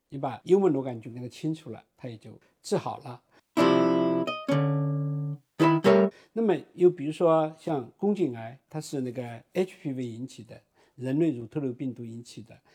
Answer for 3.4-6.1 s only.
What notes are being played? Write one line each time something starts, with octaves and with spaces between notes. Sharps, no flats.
C3 F3 D4 E4
D#5
D3 C#4
D#3 E4 A#4 E5 B5
G3 A3 A#4 C#5 E5